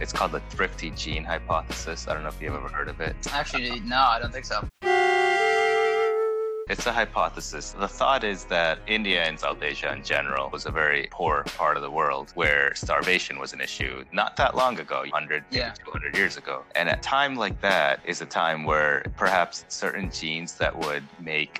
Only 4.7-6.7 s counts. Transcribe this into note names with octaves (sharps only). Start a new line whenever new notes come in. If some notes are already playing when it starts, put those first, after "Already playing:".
F#4 G4 F5
A4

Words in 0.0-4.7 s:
It's called the thrifty gene hypothesis. I don't know if you've ever heard of it. Actually, no, I don't think so.